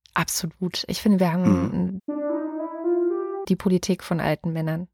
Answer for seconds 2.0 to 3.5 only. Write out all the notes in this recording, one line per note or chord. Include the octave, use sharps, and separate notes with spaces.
D4
E4
D#4
D#4
E4
F4
G4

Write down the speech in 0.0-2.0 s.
Absolut. Ich finde, wir haben Mhm.